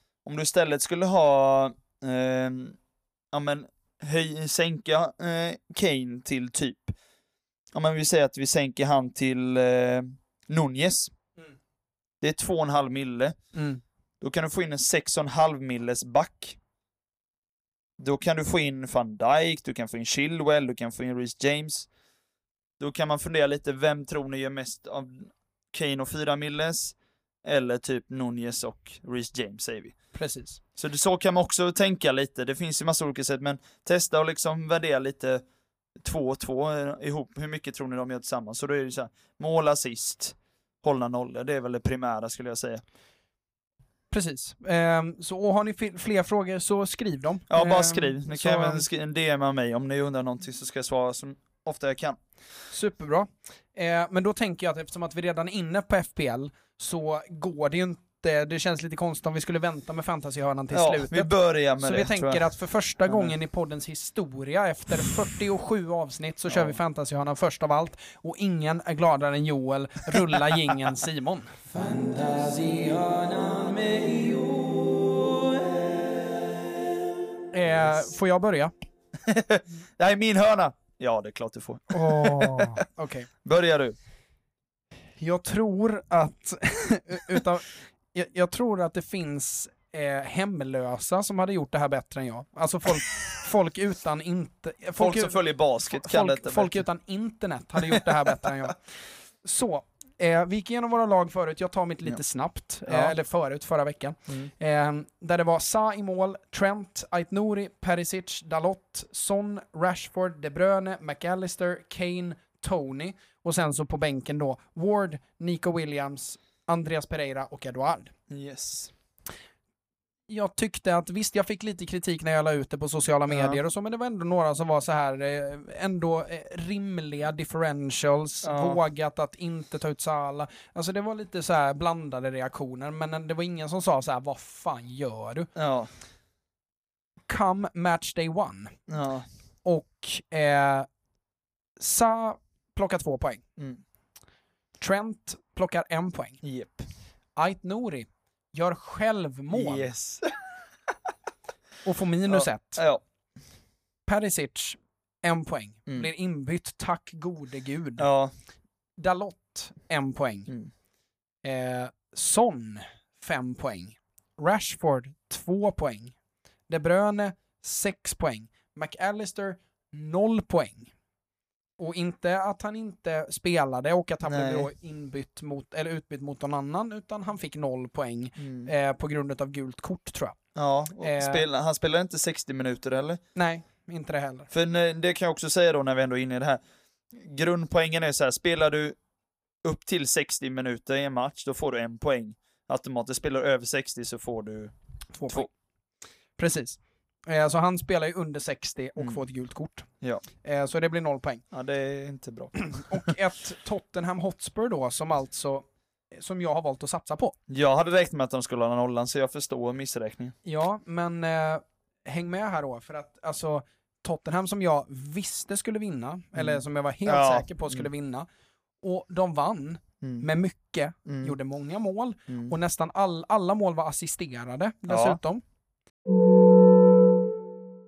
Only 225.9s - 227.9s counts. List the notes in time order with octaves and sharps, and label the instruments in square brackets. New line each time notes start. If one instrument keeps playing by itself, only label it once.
[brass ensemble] F#3 A4 B4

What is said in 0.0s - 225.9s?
Om du istället skulle ha, eh, ja men, höj, sänka eh, Kane till typ, ja men vi säger att vi sänker han till eh, Nunez. Mm. Det är 2,5 mille. Mm. Då kan du få in en 6,5 milles back. Då kan du få in van Dijk, du kan få in Chilwell, du kan få in Reece James. Då kan man fundera lite, vem tror ni gör mest av Kane och 4 milles? Eller typ Nunez och Reece James säger vi. Precis. Så det, så kan man också tänka lite. Det finns ju massa olika sätt, men testa och liksom värdera lite två och två eh, ihop. Hur mycket tror ni de gör tillsammans? Så då är det så här, mål, assist, hållna nollor. Det är väl det primära skulle jag säga. Precis. Ehm, så har ni fler frågor så skriv dem. Ja, bara Ehm, skriv. Ni så- kan även skriva en DM av mig om ni undrar någonting så ska jag svara så ofta jag kan. Superbra. Eh, men då tänker jag att eftersom att vi redan är inne på FPL så går det ju inte, det känns lite konstigt om vi skulle vänta med fantasyhörnan till ja, slutet. vi börjar med så det. vi tänker att för första gången i poddens historia, efter 47 avsnitt, så kör Ja. vi fantasyhörnan först av allt. Och ingen är gladare än Joel. Rulla gingen Simon. Eh, får jag börja? Det här är min hörna! Ja, det är klart du får. Åh, Okej. Börjar du. Jag tror att, utav, jag, jag tror att det finns eh, hemlösa som hade gjort det här bättre än jag. Alltså folk, folk utan inte... Folk, u- som följer basket kan folk, detta folk bättre. utan internet hade gjort det här bättre än jag. Så, eh, vi gick igenom våra lag förut, jag tar mitt lite Ja. snabbt, Ja. eh, eller förut, förra veckan. Mm. Eh, där det var Sa i mål, Trent, Aitnouri, Perisic, Dalot, Son, Rashford, De Bruyne, McAllister, Kane, Tony och sen så på bänken då Ward, Nico Williams, Andreas Pereira och Eduard. Yes. Jag tyckte att visst, jag fick lite kritik när jag la ut det på sociala medier Ja. och så, men det var ändå några som var så här eh, ändå eh, rimliga differentials, Ja. vågat att inte ta ut Sala. Alltså det var lite så här blandade reaktioner, men det var ingen som sa så här, vad fan gör du? Ja. Come match day one. Ja. Och eh, Sa plockar två poäng. Mm. Trent plockar en poäng. Jep. Ait Nouri gör självmål Yes. och får minus ett. Ja. Perisic, en poäng. Mm. Blir inbytt, tack gode gud. Ja. Dalot, en poäng. Mm. Eh, Son, fem poäng. Rashford, två poäng. De Bruyne, sex poäng. McAllister, noll poäng. Och inte att han inte spelade och att han Nej. blev då inbytt mot, eller utbytt mot någon annan, utan han fick noll poäng Mm. eh, på grund av gult kort tror jag. Ja, Eh. spela, han spelar inte 60 minuter eller? Nej, inte det heller. För det kan jag också säga då när vi ändå är inne i det här. Grundpoängen är så här, spelar du upp till 60 minuter i en match, då får du en poäng. Automatiskt spelar du över 60 så får du Två, två. poäng. Precis. Eh, så han spelar ju under 60 och Mm. får ett gult kort. Ja. Eh, så det blir noll poäng. Ja, det är inte bra. Och ett Tottenham Hotspur då, som alltså som jag har valt att satsa på. Jag hade räknat med att de skulle ha nollan, så jag förstår missräkningen. Ja, men eh, häng med här då, för att alltså Tottenham som jag visste skulle vinna, eller som jag var helt Mm. Ja. säker på skulle Mm. vinna, och de vann Mm. med mycket, Mm. gjorde många mål, Mm. och nästan all, alla mål var assisterade dessutom.